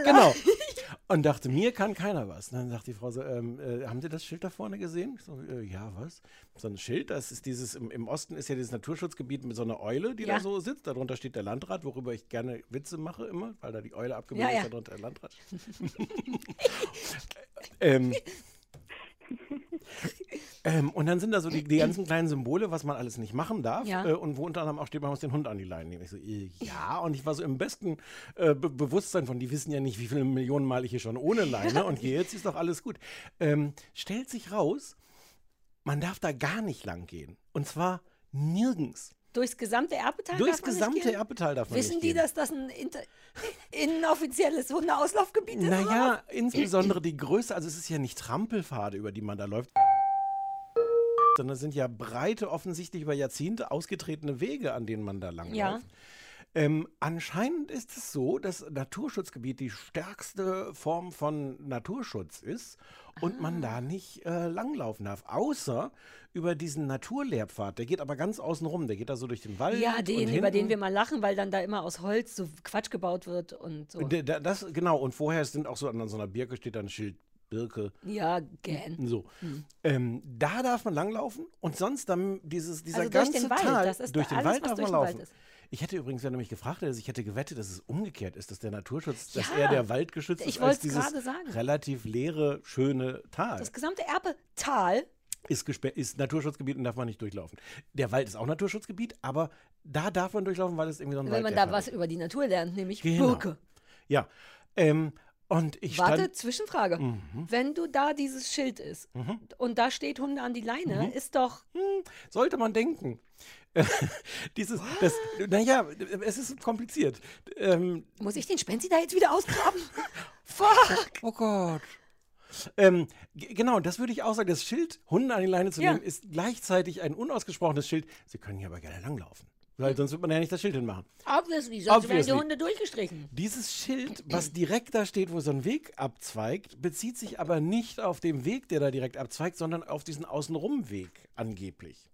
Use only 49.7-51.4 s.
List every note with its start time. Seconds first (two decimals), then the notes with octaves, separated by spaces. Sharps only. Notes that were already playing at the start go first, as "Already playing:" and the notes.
49.76 G5
50.76 A#4
51.18 D6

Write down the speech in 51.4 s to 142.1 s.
sondern es sind ja breite, offensichtlich über Jahrzehnte ausgetretene Wege, an denen man da langläuft. Ja. Ähm, anscheinend ist es so, dass Naturschutzgebiet die stärkste Form von Naturschutz ist und man Ah. da nicht äh, langlaufen darf, außer über diesen Naturlehrpfad. Der geht aber ganz außen rum, der geht da so durch den Wald. Ja, den, über den wir mal lachen, weil dann da immer aus Holz so Quatsch gebaut wird und so. D- Das, genau, und vorher sind auch so an so einer Birke steht da ein Schild Birke. Ja, gern. So. Ähm, da darf man langlaufen und sonst dann dieses, dieser Also durch ganze den Wald, Tal, das ist durch den alles, Wald was darf durch man den Wald laufen. Ich hätte übrigens, wenn du mich gefragt hättest, ich hätte gewettet, dass es umgekehrt ist, dass der Naturschutz, dass Ja. eher der Wald geschützt Ich ist als dieses sagen. relativ leere, schöne Tal. Das gesamte Erbetal Ist, ist Naturschutzgebiet und darf man nicht durchlaufen. Der Wald ist auch Naturschutzgebiet, aber da darf man durchlaufen, weil es irgendwie so ein Wenn man da Waldlehrpfad was über die Natur lernt, nämlich Genau. Birke. Ja. Ähm, und ich Warte, stand. Mhm. Zwischenfrage. Wenn du da dieses Schild ist und da steht Hunde an die Leine, Mhm. ist doch. Sollte man denken. Dieses, das, naja, es ist kompliziert. Ähm, Muss ich den Spenzi da jetzt wieder ausgraben? Fuck! oh Gott. Ähm, genau, das würde ich auch sagen. Das Schild, Hunde an die Leine zu Ja. nehmen, ist gleichzeitig ein unausgesprochenes Schild. Sie können hier aber gerne langlaufen. Weil sonst wird man ja nicht das Schild hinmachen. Obviously, sonst werden die Obviously. Hunde durchgestrichen. Dieses Schild, was direkt da steht, wo so ein Weg abzweigt, bezieht sich aber nicht auf den Weg, der da direkt abzweigt, sondern auf diesen Außenrumweg angeblich.